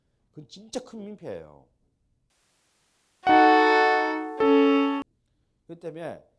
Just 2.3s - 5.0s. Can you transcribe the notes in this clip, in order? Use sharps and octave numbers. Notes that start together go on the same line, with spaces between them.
D#4 F#4 A4 F#5
C#4 A4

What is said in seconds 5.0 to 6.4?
그렇기 때문에